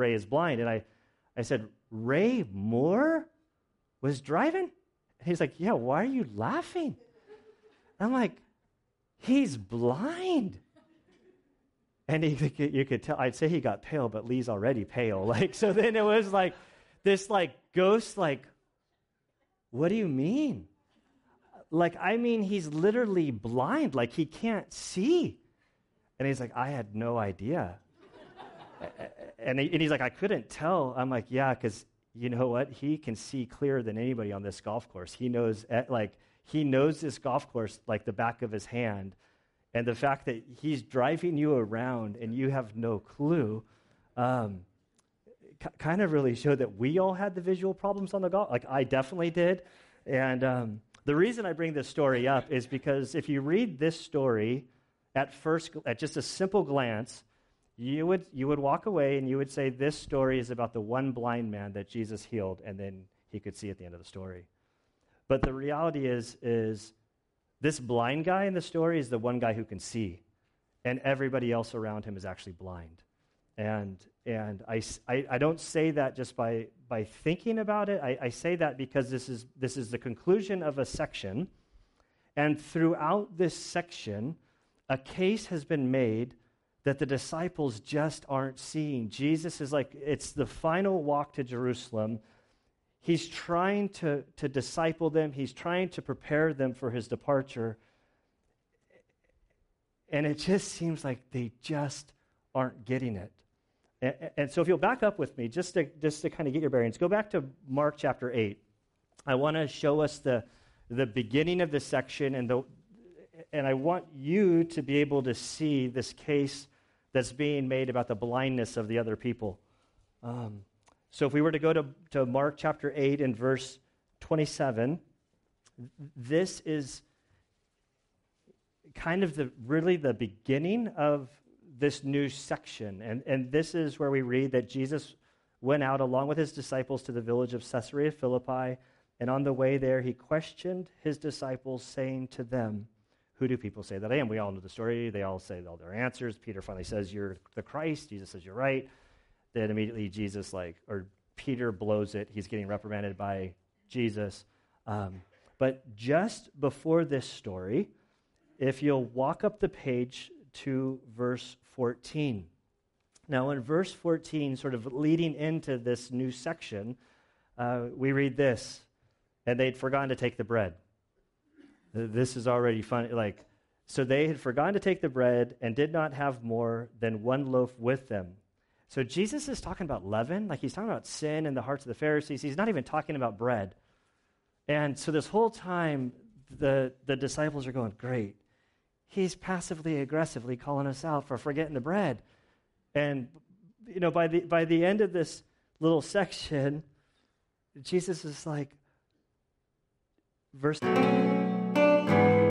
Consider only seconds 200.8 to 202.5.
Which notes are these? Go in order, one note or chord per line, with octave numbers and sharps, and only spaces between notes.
B2 F#3 A3
C4
C#4
D4
G#2 E3 G#3 B3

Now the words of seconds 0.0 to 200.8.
Ray is blind. And I, I said, Ray Moore was driving? And he's like, yeah, why are you laughing? And I'm like, he's blind. And he, you could tell, I'd say he got pale, but Lee's already pale. Like, so then it was like this like ghost, like, what do you mean? Like, I mean, he's literally blind. Like, he can't see. And he's like, I had no idea. and, he, and he's like, I couldn't tell. I'm like, yeah, because you know what? He can see clearer than anybody on this golf course. He knows, like, he knows this golf course like the back of his hand. And the fact that he's driving you around and you have no clue um, kind of really showed that we all had the visual problems on the golf. Like, I definitely did. And um, the reason I bring this story up is because if you read this story at first, at just a simple glance, you would, you would walk away and you would say, This story is about the one blind man that Jesus healed, and then he could see at the end of the story. But the reality is, is this blind guy in the story is the one guy who can see, and everybody else around him is actually blind. And, and I, I, I don't say that just by, by thinking about it. I, I say that because this is, this is the conclusion of a section. And throughout this section, a case has been made that the disciples just aren't seeing. Jesus is like, it's the final walk to Jerusalem. He's trying to, to disciple them, he's trying to prepare them for his departure. And it just seems like they just aren't getting it. And, and so, if you'll back up with me, just to, just to kind of get your bearings, go back to Mark chapter 8. I want to show us the, the beginning of this section, and, the, and I want you to be able to see this case that's being made about the blindness of the other people. Um, so if we were to go to, to Mark chapter 8 and verse 27, this is kind of the really the beginning of this new section. And, and this is where we read that Jesus went out along with his disciples to the village of Caesarea Philippi, and on the way there he questioned his disciples, saying to them, Who do people say that I am? We all know the story. They all say all their answers. Peter finally says, You're the Christ. Jesus says, You're right. Then immediately Jesus, like, or Peter blows it. He's getting reprimanded by Jesus. Um, but just before this story, if you'll walk up the page to verse 14. Now, in verse 14, sort of leading into this new section, uh, we read this, and they'd forgotten to take the bread. This is already funny. Like, so they had forgotten to take the bread and did not have more than one loaf with them. So Jesus is talking about leaven, like he's talking about sin in the hearts of the Pharisees. He's not even talking about bread. And so this whole time, the, the disciples are going, Great. He's passively aggressively calling us out for forgetting the bread. And, you know, by the, by the end of this little section, Jesus is like, verse